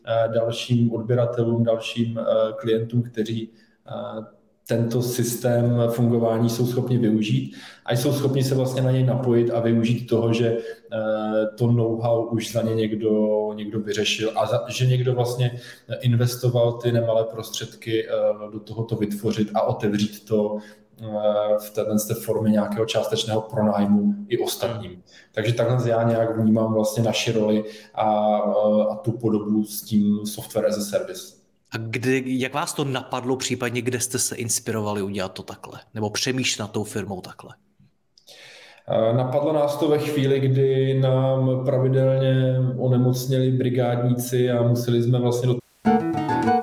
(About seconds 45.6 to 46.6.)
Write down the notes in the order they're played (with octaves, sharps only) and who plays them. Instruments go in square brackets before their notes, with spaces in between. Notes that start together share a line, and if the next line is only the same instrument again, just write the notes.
[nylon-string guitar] D2 D3 A#3 A4 F#5
E3
D3 D#4
E2 B2 F#3 D4 G#4 A5
A#3 A4 B4 F#5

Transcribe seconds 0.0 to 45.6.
dalším odběratelům, dalším klientům, kteří tento systém fungování jsou schopni využít a jsou schopni se vlastně na něj napojit a využít toho, že eh, to know-how už za ně někdo, někdo vyřešil a za, že někdo vlastně investoval ty nemalé prostředky eh, do toho to vytvořit a otevřít to eh, v této té formě nějakého částečného pronájmu i ostatním. Takže takhle já nějak vnímám vlastně naši roli a, a tu podobu s tím software as a service. A kdy, jak vás to napadlo, případně kde jste se inspirovali udělat to takhle? Nebo přemýšlet nad tou firmou takhle? Napadlo nás to ve chvíli, kdy nám pravidelně onemocněli brigádníci a museli jsme vlastně do